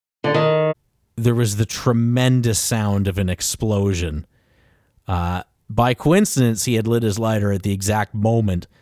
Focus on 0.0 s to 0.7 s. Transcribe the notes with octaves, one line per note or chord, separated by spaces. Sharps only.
D3
D#3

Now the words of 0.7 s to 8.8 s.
there was the tremendous sound of an explosion. Uh, by coincidence, he had lit his lighter at the exact moment